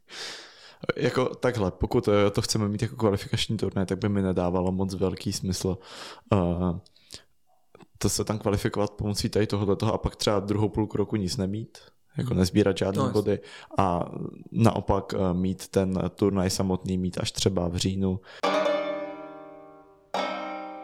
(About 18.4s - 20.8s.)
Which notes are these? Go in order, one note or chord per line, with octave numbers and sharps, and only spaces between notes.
D#3 G3 D4 D5
D#5
D5
G3 C4 D#4 A#5